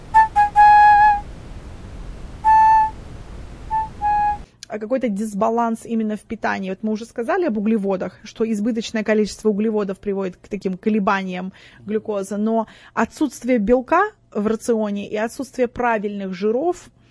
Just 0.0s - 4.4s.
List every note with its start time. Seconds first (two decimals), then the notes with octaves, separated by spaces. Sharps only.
0.14 A5
0.36 G#5
0.56 G#5
2.45 A5
3.71 A5
4.02 G#5